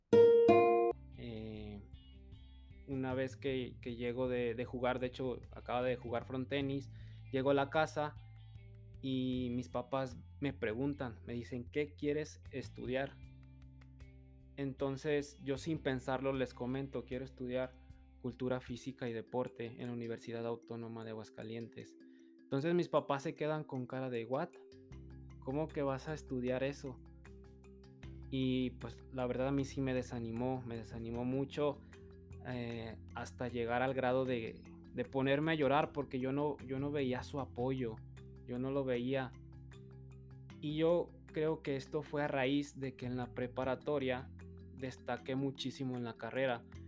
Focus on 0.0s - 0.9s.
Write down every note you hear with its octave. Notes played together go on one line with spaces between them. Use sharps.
A#4
F4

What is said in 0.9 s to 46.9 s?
eh, una vez que, llego de, jugar, de hecho acaba de jugar front tenis, llego a la casa y mis papás me preguntan, me dicen, ¿qué quieres estudiar? Entonces yo sin pensarlo les comento, quiero estudiar cultura física y deporte en la Universidad Autónoma de Aguascalientes. Entonces mis papás se quedan con cara de, ¿what? ¿Cómo que vas a estudiar eso? Y pues la verdad a mí sí me desanimó, me desanimó mucho eh, hasta llegar al grado de, ponerme a llorar porque yo no, yo no veía su apoyo, yo no lo veía. Y yo creo que esto fue a raíz de que en la preparatoria destaqué muchísimo en la carrera.